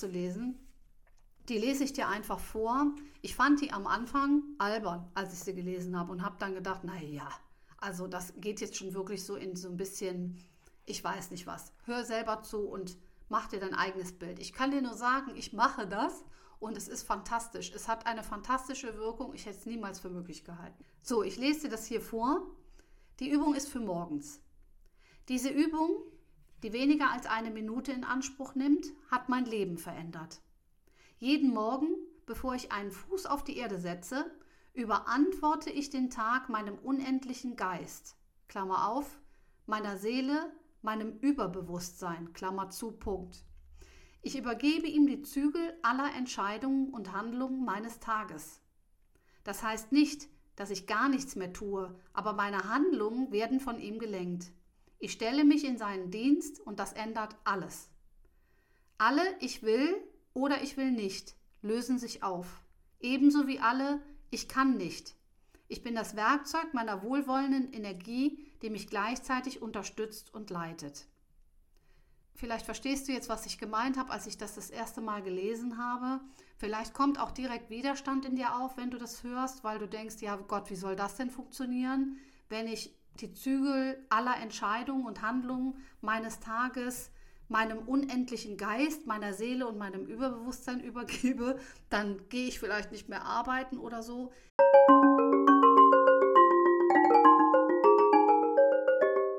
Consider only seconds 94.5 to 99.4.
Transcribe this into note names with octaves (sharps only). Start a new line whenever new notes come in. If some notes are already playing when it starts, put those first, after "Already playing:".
C#5 A#5
C#5 G#5
C#4 C6
C#4
A#4
G4
C#4 C#6
A#4 C6
G4 C6
C5
C5
G4
F4 C6
F4
F4
F4
G5
D#4 F5
G5
A#4 G#5
D#4 C6
D#4
C5
F4
G#4 A#5
G#4 A#5
D#4 G#5
A#4 G#5
A#4
C#5
C5
C5
G4 D#5
G4